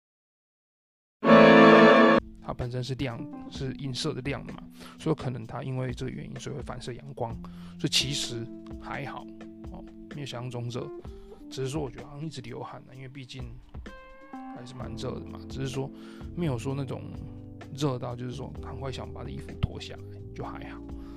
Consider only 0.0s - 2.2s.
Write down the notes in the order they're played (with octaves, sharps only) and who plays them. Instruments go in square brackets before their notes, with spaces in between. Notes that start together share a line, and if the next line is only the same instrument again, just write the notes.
[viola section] E3 A3 A#3 C4 C#5 D5